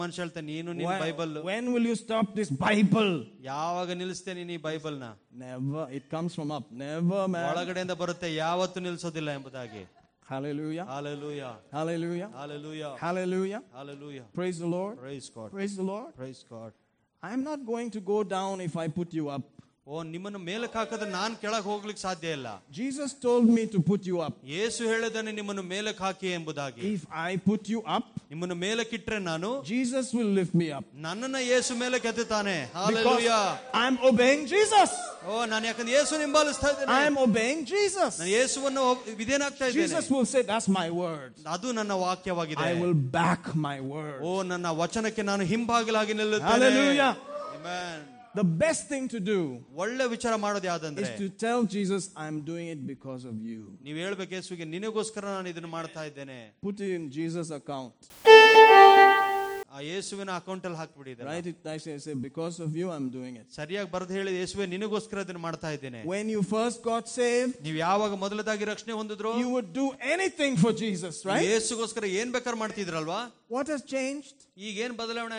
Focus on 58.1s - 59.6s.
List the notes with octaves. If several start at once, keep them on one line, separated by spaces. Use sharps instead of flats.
A4
G4